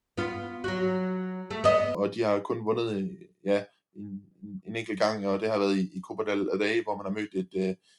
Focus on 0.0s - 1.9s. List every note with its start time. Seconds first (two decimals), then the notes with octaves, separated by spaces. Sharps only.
0.17 B3 F4
0.64 F#3 F#4
1.50 A3
1.64 B3 D#5